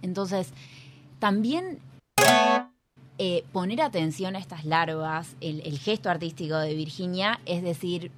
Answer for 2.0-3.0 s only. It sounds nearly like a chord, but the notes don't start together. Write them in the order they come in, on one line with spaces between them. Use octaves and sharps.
G#4 C#5 A3 B3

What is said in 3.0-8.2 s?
eh, poner atención a estas larvas, el, el gesto artístico de Virginia, es decir,